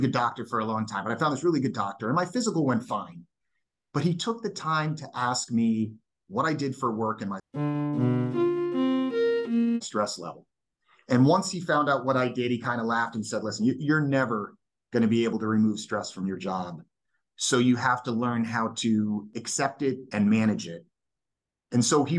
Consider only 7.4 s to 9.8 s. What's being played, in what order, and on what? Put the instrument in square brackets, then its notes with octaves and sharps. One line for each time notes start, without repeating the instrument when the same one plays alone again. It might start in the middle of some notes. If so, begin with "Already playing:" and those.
[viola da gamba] D3
B2
F4
C4
A#4
A#3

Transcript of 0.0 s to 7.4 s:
good doctor for a long time, but I found this really good doctor and my physical went fine. But he took the time to ask me what I did for work and my